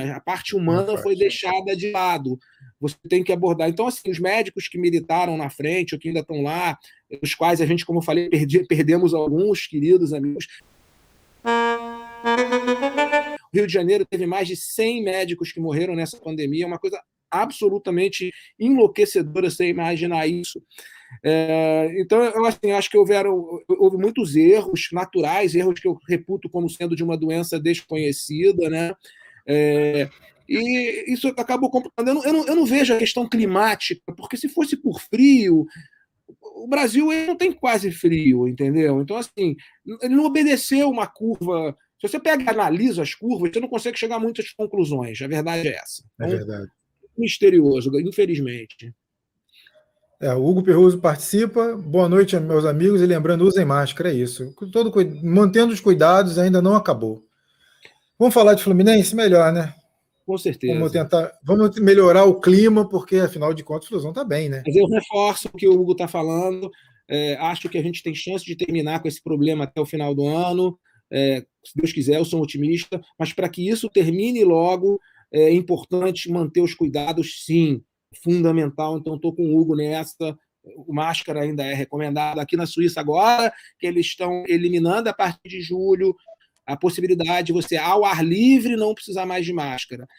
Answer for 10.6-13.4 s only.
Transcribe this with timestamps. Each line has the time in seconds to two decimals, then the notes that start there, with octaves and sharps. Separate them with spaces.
11.46 A#3
12.25 A#3
12.37 B3
12.51 B3
12.67 B3
12.82 C#4
12.97 D4
13.12 D4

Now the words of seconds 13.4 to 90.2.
O Rio de Janeiro teve mais de 100 médicos que morreram nessa pandemia, é uma coisa absolutamente enlouquecedora você imaginar isso. É, então, eu assim, acho que houveram, houve muitos erros naturais, erros que eu reputo como sendo de uma doença desconhecida, né? É, e isso acabou complicando. Eu não, eu, não, eu não vejo a questão climática, porque se fosse por frio, o Brasil ele não tem quase frio, entendeu? Então, assim, ele não obedeceu uma curva. Se você pega e analisa as curvas, você não consegue chegar a muitas conclusões. A verdade é essa. É então, é verdade. Misterioso, infelizmente. É, o Hugo Perruso participa. Boa noite, meus amigos. E lembrando, usem máscara, é isso. Todo, mantendo os cuidados, ainda não acabou. Vamos falar de Fluminense? Melhor, né? Com certeza. Vamos tentar, vamos melhorar o clima, porque afinal de contas o Flusão está bem, né? Mas eu reforço o que o Hugo está falando. É, acho que a gente tem chance de terminar com esse problema até o final do ano. É, se Deus quiser, eu sou otimista. Mas para que isso termine logo, é importante manter os cuidados, sim, fundamental. Então, estou com o Hugo nessa. O máscara ainda é recomendado aqui na Suíça agora, que eles estão eliminando a partir de julho a possibilidade de você, ao ar livre, não precisar mais de máscara.